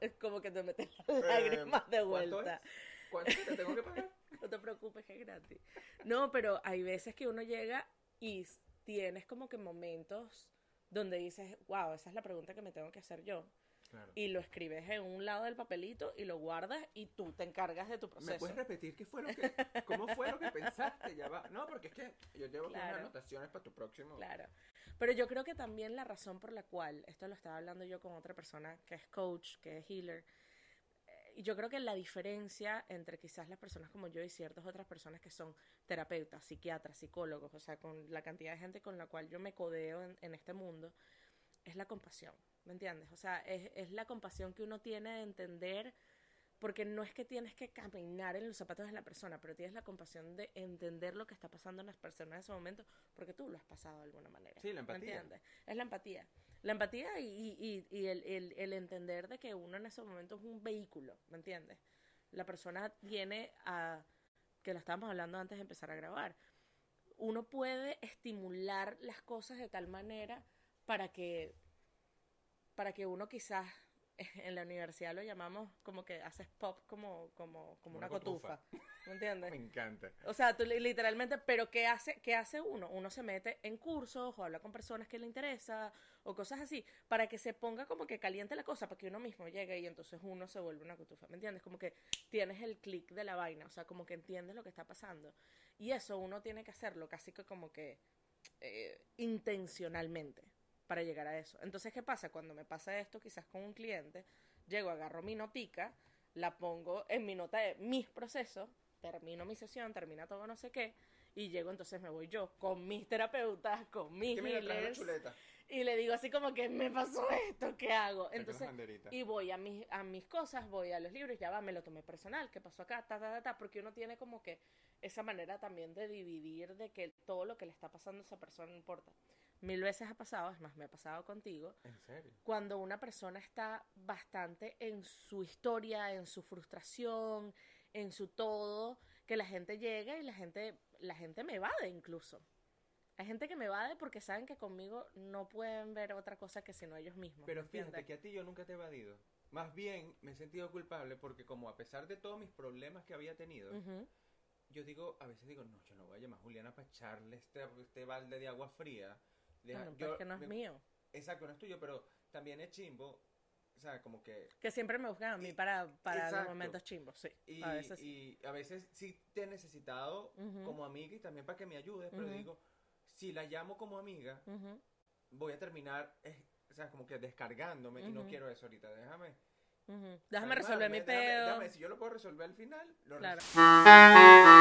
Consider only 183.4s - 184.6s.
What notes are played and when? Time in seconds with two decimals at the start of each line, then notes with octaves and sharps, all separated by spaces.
183.57 E3
183.86 G#3
184.15 F#3
184.45 E3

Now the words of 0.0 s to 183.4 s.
como que te metes las lágrimas de Eh, ¿cuánto vuelta. es? ¿Cuánto te tengo que pagar? No te preocupes, es gratis. No, pero hay veces que uno llega y tienes como que momentos donde dices, wow, esa es la pregunta que me tengo que hacer yo. Claro. Y lo escribes en un lado del papelito y lo guardas y tú te encargas de tu ¿Me proceso. puedes repetir qué fue lo que, cómo fue lo que pensaste? Ya va. No, porque es que yo llevo Claro. unas anotaciones para tu próximo. Claro. Pero yo creo que también la razón por la cual, esto lo estaba hablando yo con otra persona que es coach, que es healer, yo creo que la diferencia entre quizás las personas como yo y ciertas otras personas que son terapeutas, psiquiatras, psicólogos, o sea, con la cantidad de gente con la cual yo me codeo en, en este mundo, es la compasión, ¿me entiendes? O sea, es, es la compasión que uno tiene de entender, porque no es que tienes que caminar en los zapatos de la persona, pero tienes la compasión de entender lo que está pasando en las personas en ese momento, porque tú lo has pasado de alguna manera. Sí, la ¿me empatía. entiendes? Es la empatía. La empatía y, y, y el, el, el entender de que uno en ese momento es un vehículo, ¿me entiendes? La persona viene a, que lo estábamos hablando antes de empezar a grabar, uno puede estimular las cosas de tal manera para que para que uno quizás en la universidad lo llamamos como que haces pop como como como una, Una cotufa. ¿me entiendes? Me encanta. O sea, tú li- literalmente, pero ¿qué hace, ¿qué hace uno? Uno se mete en cursos o habla con personas que le interesa o cosas así, para que se ponga como que caliente la cosa, para que uno mismo llegue y entonces uno se vuelve una cotufa, ¿me entiendes? Como que tienes el clic de la vaina, o sea, como que entiendes lo que está pasando. Y eso uno tiene que hacerlo casi que como que eh, intencionalmente para llegar a eso. Entonces, ¿qué pasa? Cuando me pasa esto, quizás con un cliente, llego, agarro mi notica, la pongo en mi nota de mis procesos, termino mi sesión, termina todo no sé qué, y llego entonces me voy yo con mis terapeutas, con mis healers, y le digo así como que me pasó esto, ¿qué hago? Entonces, y voy a mis, a mis cosas, voy a los libros, ya va, me lo tomé personal, ¿qué pasó acá? Ta, ta, ta, ta, porque uno tiene como que esa manera también de dividir de que todo lo que le está pasando a esa persona no importa. Mil veces ha pasado, es más, me ha pasado contigo, ¿En serio? cuando una persona está bastante en su historia, en su frustración, en su todo, que la gente llega y la gente, la gente me evade incluso. Hay gente que me evade porque saben que conmigo no pueden ver otra cosa que sino ellos mismos. Pero ¿me fíjate que a ti yo nunca te he evadido. Más bien me he sentido culpable porque como a pesar de todos mis problemas que había tenido, yo digo, a veces digo, no, yo no voy a llamar a Juliana para echarle este, este balde de agua fría. Deja- Bueno, pero yo- no es me- mío. Exacto, no es tuyo, pero también es chimbo. O sea, como que... Que siempre me buscan a mí Y- para, para los momentos chimbos, sí. Y a veces sí. y a veces sí te he necesitado como amiga y también para que me ayudes, pero digo, si la llamo como amiga, voy a terminar, eh, o sea, como que descargándome y no quiero eso ahorita. Déjame. Déjame resolver mi déjame- peo. déjame, si yo lo puedo resolver al final, lo Claro.